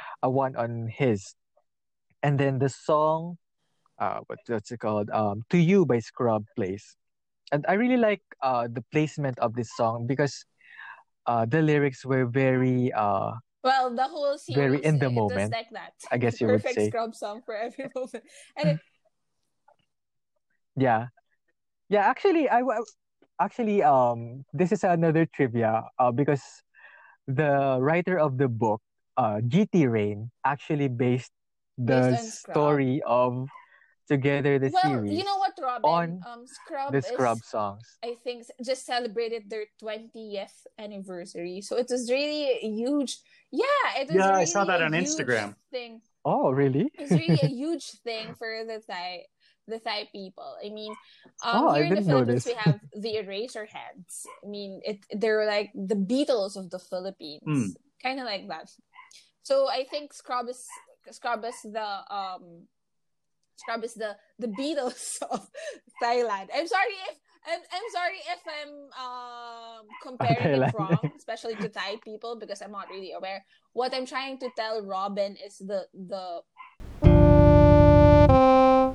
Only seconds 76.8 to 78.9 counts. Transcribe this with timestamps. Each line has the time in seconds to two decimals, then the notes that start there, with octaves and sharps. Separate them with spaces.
77.04 D1 G1 F3 D4
78.29 C4